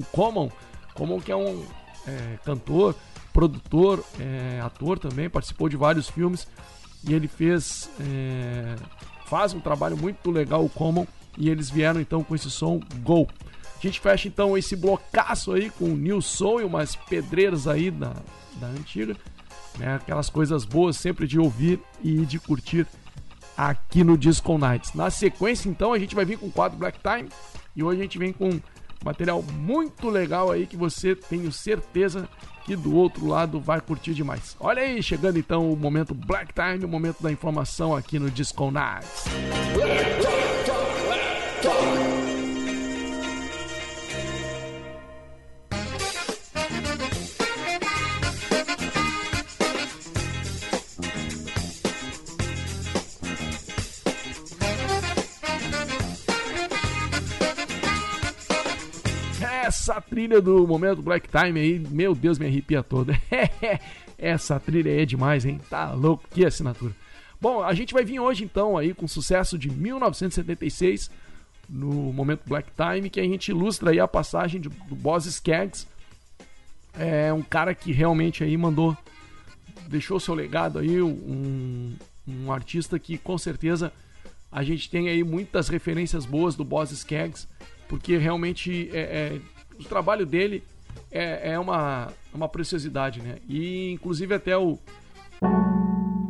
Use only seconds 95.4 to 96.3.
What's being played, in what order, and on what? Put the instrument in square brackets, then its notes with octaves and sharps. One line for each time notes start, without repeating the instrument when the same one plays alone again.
[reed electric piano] C2 F#3 G#3 A3 F#4 A5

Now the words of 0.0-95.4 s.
Common, Common que é um é, cantor, produtor, é, ator também, participou de vários filmes e ele fez é, faz um trabalho muito legal o Common e eles vieram então com esse som Go. A gente fecha então esse blocaço aí com o New Soul e umas pedreiras aí da, da antiga, né? Aquelas coisas boas sempre de ouvir e de curtir aqui no Disco Nights. Na sequência então a gente vai vir com o quadro Black Time e hoje a gente vem com material muito legal aí que você tenho certeza que do outro lado vai curtir demais. Olha aí, chegando então o momento Black Time, o momento da informação aqui no Disco Nights. Essa trilha do momento Black Time aí, meu Deus, me arrepia toda. Essa trilha é demais, hein? Tá louco, que assinatura. Bom, a gente vai vir hoje então aí com sucesso de 1976 no momento Black Time, que a gente ilustra aí a passagem de- do Boss Skaggs. É um cara que realmente aí mandou, deixou seu legado aí, um, um artista que com certeza a gente tem aí muitas referências boas do Boss Skaggs, porque realmente é, é- o trabalho dele é, é uma, uma preciosidade, né? E inclusive até o,